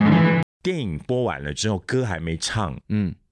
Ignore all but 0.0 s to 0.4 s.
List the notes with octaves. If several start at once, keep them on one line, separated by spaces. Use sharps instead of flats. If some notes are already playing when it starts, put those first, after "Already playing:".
G#2
D3
E3